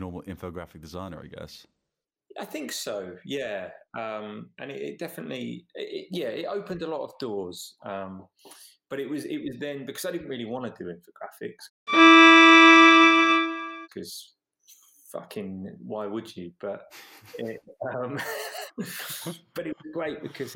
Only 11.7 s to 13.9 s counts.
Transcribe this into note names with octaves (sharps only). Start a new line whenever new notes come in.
E4 D6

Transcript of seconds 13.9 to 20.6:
because fucking why would you? But it, um, but it was great because